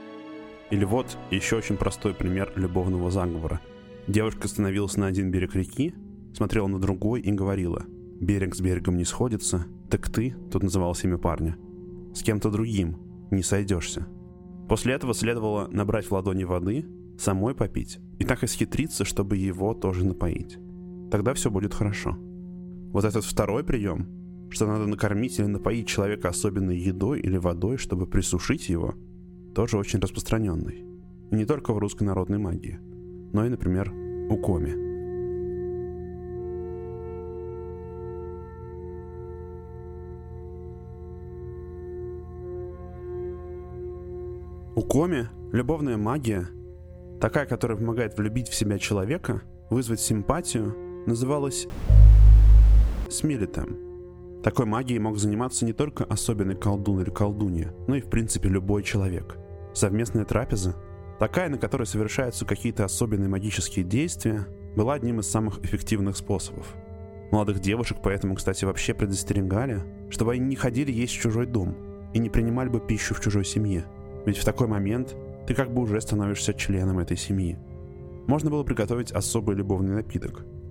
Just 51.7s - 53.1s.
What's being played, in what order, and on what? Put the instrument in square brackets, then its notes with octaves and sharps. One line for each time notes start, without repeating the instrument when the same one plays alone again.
[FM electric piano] G#1